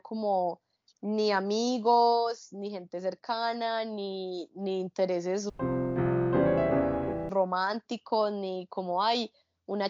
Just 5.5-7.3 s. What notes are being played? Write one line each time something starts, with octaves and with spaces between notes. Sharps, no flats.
C2 C3 F3 C5
C2 C3 F3
E2 C#3 E3 G3 C5
C#5
E5
E2 C#3 E3 G3
E3 G3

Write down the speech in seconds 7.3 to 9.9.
románticos, ni como hay una